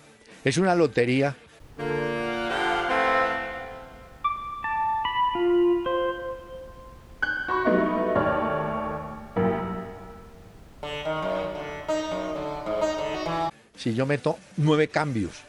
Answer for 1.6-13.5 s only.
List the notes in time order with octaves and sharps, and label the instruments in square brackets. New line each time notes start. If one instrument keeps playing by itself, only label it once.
[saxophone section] A#2 A#3 [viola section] D3
[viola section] F5 F#5
[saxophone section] D3 F3 G4
[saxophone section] E3 A3 [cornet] C4
[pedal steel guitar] D6
A5
B5
F4
C5
[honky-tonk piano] F#6 G6
F#4 B5 C#6
F#3 G3 A3 B3 D#4 E4
D#2 A3 C#5 D5 A5 F6
C2 F#2 A#3
[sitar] D3
D#3
F#2
D3
D#4
F#2
D3
G#2
D#4
D3
F#4
E3